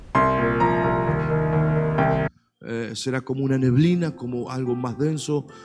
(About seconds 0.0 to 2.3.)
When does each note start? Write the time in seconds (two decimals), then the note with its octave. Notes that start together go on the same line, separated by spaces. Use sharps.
0.15 C2 C6
0.38 A#2
0.60 F3 A#5
0.84 C2
1.07 D#2
1.30 D#3
1.53 D#2
1.76 D#3
1.98 C2 G5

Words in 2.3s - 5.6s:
Eh, será como una neblina, como algo más denso,